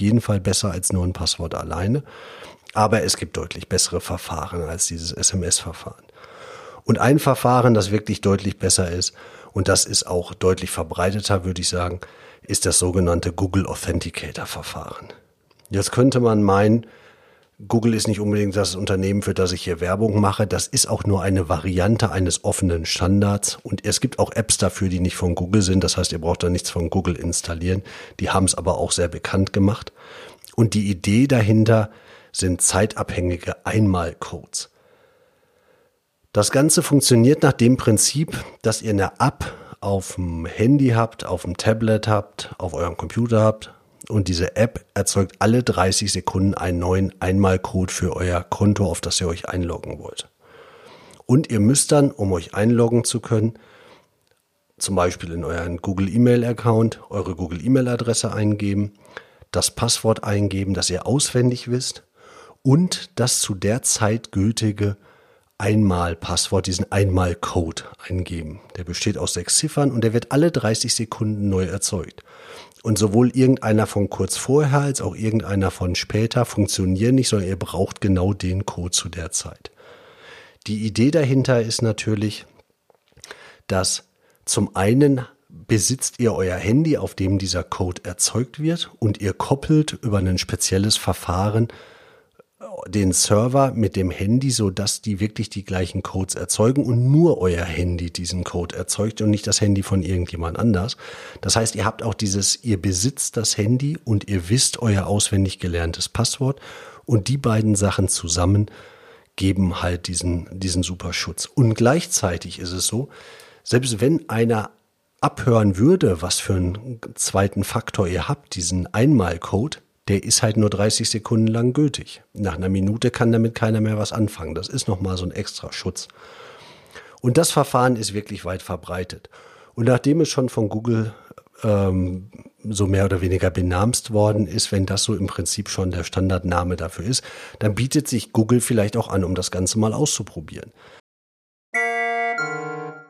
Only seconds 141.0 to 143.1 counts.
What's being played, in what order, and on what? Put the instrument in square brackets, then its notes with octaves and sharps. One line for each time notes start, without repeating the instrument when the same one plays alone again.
[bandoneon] A#3 F5 [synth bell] B6 C#7
[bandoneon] D3 D#3 [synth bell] F6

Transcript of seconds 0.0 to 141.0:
jeden Fall besser als nur ein Passwort alleine. Aber es gibt deutlich bessere Verfahren als dieses SMS-Verfahren. Und ein Verfahren, das wirklich deutlich besser ist, und das ist auch deutlich verbreiteter, würde ich sagen, ist das sogenannte Google Authenticator Verfahren. Jetzt könnte man meinen, Google ist nicht unbedingt das Unternehmen, für das ich hier Werbung mache. Das ist auch nur eine Variante eines offenen Standards. Und es gibt auch Apps dafür, die nicht von Google sind. Das heißt, ihr braucht da nichts von Google installieren. Die haben es aber auch sehr bekannt gemacht. Und die Idee dahinter sind zeitabhängige Einmalcodes. Das Ganze funktioniert nach dem Prinzip, dass ihr eine App auf dem Handy habt, auf dem Tablet habt, auf eurem Computer habt, und diese App erzeugt alle 30 Sekunden einen neuen Einmalcode für euer Konto, auf das ihr euch einloggen wollt. Und ihr müsst dann, um euch einloggen zu können, zum Beispiel in euren Google E-Mail Account, eure Google E-Mail Adresse eingeben, das Passwort eingeben, das ihr auswendig wisst und das zu der Zeit gültige Einmal-Passwort, diesen Einmal-Code eingeben. Der besteht aus sechs Ziffern und der wird alle 30 Sekunden neu erzeugt. Und sowohl irgendeiner von kurz vorher als auch irgendeiner von später funktionieren nicht, sondern ihr braucht genau den Code zu der Zeit. Die Idee dahinter ist natürlich, dass zum einen besitzt ihr euer Handy, auf dem dieser Code erzeugt wird und ihr koppelt über ein spezielles Verfahren den Server mit dem Handy, so dass die wirklich die gleichen Codes erzeugen und nur euer Handy diesen Code erzeugt und nicht das Handy von irgendjemand anders. Das heißt, ihr habt auch dieses, ihr besitzt das Handy und ihr wisst euer auswendig gelerntes Passwort und die beiden Sachen zusammen geben halt diesen, diesen super Schutz. Und gleichzeitig ist es so, selbst wenn einer abhören würde, was für einen zweiten Faktor ihr habt, diesen Einmalcode, der ist halt nur 30 Sekunden lang gültig. Nach einer Minute kann damit keiner mehr was anfangen. Das ist nochmal so ein extra Schutz. Und das Verfahren ist wirklich weit verbreitet. Und nachdem es schon von Google ähm, so mehr oder weniger benamst worden ist, wenn das so im Prinzip schon der Standardname dafür ist, dann bietet sich Google vielleicht auch an, um das Ganze mal auszuprobieren.